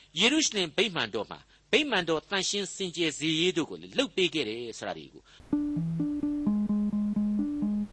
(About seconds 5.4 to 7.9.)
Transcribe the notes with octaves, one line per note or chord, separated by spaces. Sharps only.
D4
E3
D4
D4
G#3
G#3
G#3
G#3
D4
G#3